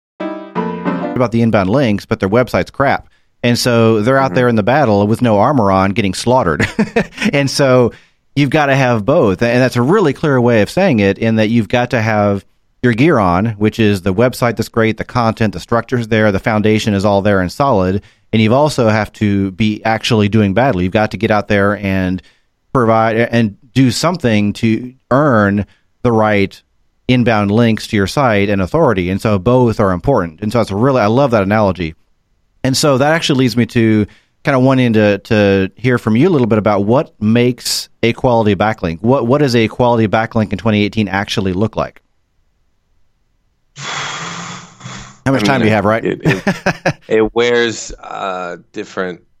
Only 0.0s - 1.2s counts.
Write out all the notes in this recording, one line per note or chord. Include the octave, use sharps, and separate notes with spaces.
G3 D#4 E4
F2 A3 A#3 B5
F2 C#3 F3 G3 C4
B3 D4 F4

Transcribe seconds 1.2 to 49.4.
about the inbound links, but their website's crap. And so they're out mm-hmm. there in the battle with no armor on, getting slaughtered. and so you've got to have both, and that's a really clear way of saying it. In that you've got to have your gear on, which is the website that's great, the content, the structure's there, the foundation is all there and solid. And you also have to be actually doing badly. You've got to get out there and provide and do something to earn the right inbound links to your site and authority. And so both are important. And so it's really, I love that analogy. And so that actually leads me to kind of wanting to, to hear from you a little bit about what makes a quality backlink. What, what does a quality backlink in 2018 actually look like? How much I mean, time do you have, right? It, it, it wears uh, different,